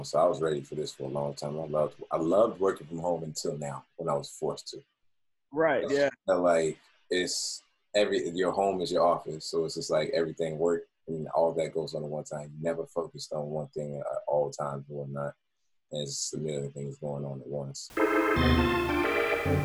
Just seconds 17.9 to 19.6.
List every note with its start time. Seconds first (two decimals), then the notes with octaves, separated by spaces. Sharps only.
17.97 D#4 E4 G#4 A4 C5
18.36 D#2 C3 B3 D#5 C6 A6
18.58 F4 A5
18.89 D4 F4 G5
19.03 G#4 A#4 D5 E5 G5
19.45 F#2 D3 C4